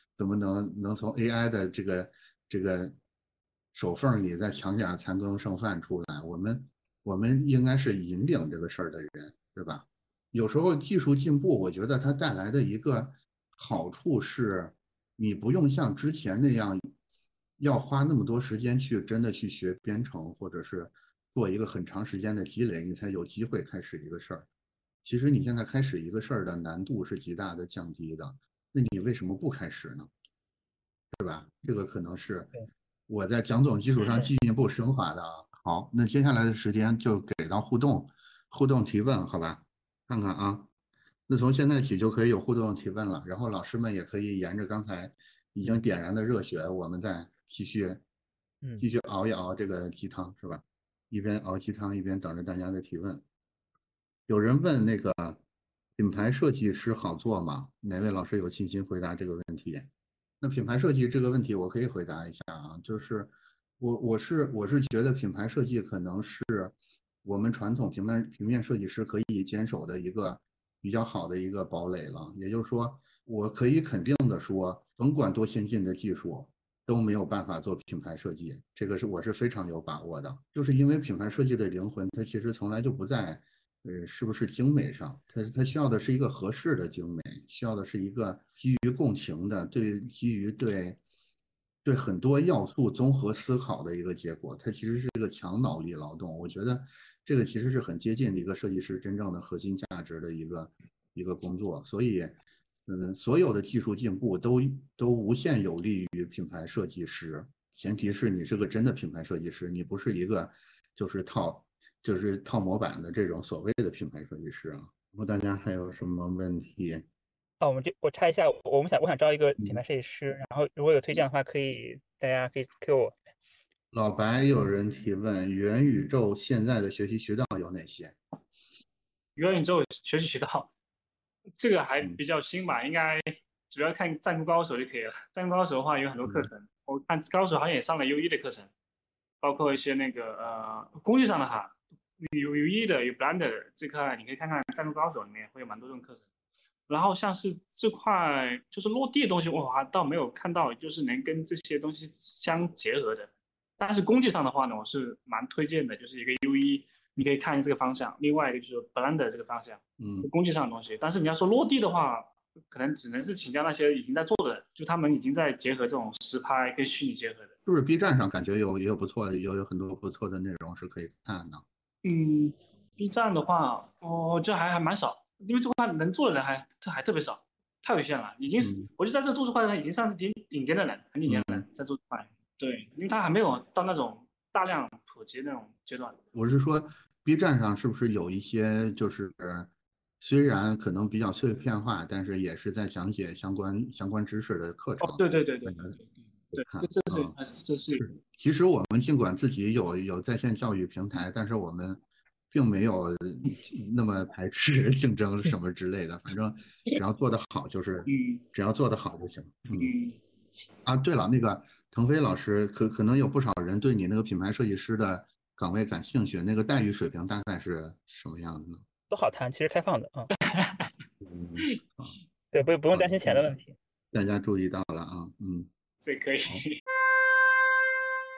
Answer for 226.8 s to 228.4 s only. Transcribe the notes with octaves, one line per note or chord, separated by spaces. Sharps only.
C5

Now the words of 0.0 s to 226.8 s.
怎么能能从 AI 的这个 这个手缝里再抢点残羹剩饭出来？我们我们应该是引领这个事儿的人，对吧？有时候技术进步，我觉得它带来的一个。好处是，你不用像之前那样，要花那么多时间去真的去学编程，或者是做一个很长时间的积累，你才有机会开始一个事儿。其实你现在开始一个事儿的难度是极大的降低的，那你为什么不开始呢？是吧？这个可能是我在蒋总基础上进一步升华的啊。好，那接下来的时间就给到互动，互动提问，好吧？看看啊，那从现在起就可以有互动提问了，然后老师们也可以沿着刚才已经点燃的热血，我们再继续，嗯继续熬一熬这个鸡汤，是吧？一边熬鸡汤一边等着大家的提问。有人问那个品牌设计师好做吗？哪位老师有信心回答这个问题？那品牌设计这个问题我可以回答一下啊，就是我我是我是觉得品牌设计可能是我们传统平面平面设计师可以坚守的一个比较好的一个堡垒了。也就是说，我可以肯定的说，甭管多先进的技术都没有办法做品牌设计，这个是我是非常有把握的。就是因为品牌设计的灵魂，它其实从来就不在。呃，是不是精美上？它它需要的是一个合适的精美，需要的是一个基于共情的，对基于对对很多要素综合思考的一个结果。它其实是一个强脑力劳动。我觉得这个其实是很接近一个设计师真正的核心价值的一个一个工作。所以，嗯，所有的技术进步都都无限有利于品牌设计师，前提是你是个真的品牌设计师，你不是一个就是套。就是套模板的这种所谓的品牌设计师啊，然后大家还有什么问题？哦，我们这我插一下，我们想我想招一个品牌设计师，然后如果有推荐的话，可以大家可以 Q 我。老白有人提问：元宇宙现在的学习渠道有哪些？元宇宙学习渠道，这个还比较新吧，应该主要看战酷高手就可以了。战酷高手的话有很多课程，我看高手好像也上了 U 一的课程，包括一些那个呃工具上的哈。有有 E 的，有 Blender 这块，你可以看看《战斗高手》里面会有蛮多这种课程。然后像是这块就是落地的东西，哇，倒没有看到，就是能跟这些东西相结合的。但是工具上的话呢，我是蛮推荐的，就是一个 U 一，你可以看这个方向；另外一个就是 Blender 这个方向，嗯，工具上的东西。但是你要说落地的话，可能只能是请教那些已经在做的，就他们已经在结合这种实拍跟虚拟结合的。是不是 B 站上感觉有也有不错的，有有很多不错的内容是可以看的？嗯，B 站的话，哦，这还还蛮少，因为这块能做的人还这还特别少，太有限了。已经是，我就在这做这块的人，已经算是顶顶尖的人，很顶尖的人在做这块。对，因为他还没有到那种大量普及那种阶段。我是说，B 站上是不是有一些就是 虽然可能比较碎片化，但是也是在讲解相关相关知识的课程？哦，对对对对对对。对，这是这是。其实我们尽管自己有有在线教育平台，但是我们并没有那么排斥 竞争什么之类的。反正只要做得好，就是只要做得好就行。嗯。啊，对了，那个腾飞老师，可可能有不少人对你那个品牌设计师的岗位感兴趣。那个待遇水平大概是什么样的呢？都好谈，其实开放的啊。嗯。对，不不用担心钱的问题。大家注意到了啊，嗯。这可以。